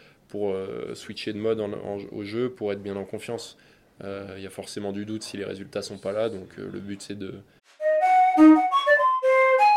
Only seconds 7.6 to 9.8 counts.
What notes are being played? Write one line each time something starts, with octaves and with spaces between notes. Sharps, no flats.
D#5
F#5
D#4
F#5
C#6
D5
C6
C5
G#5